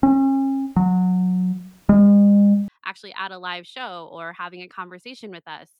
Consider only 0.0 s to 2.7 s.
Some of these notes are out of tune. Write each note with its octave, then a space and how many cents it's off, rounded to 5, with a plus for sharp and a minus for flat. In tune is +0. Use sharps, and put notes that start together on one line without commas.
C#4 -40
F#3 -20
G#3 -40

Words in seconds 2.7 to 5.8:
actually at a live show or having a conversation with us.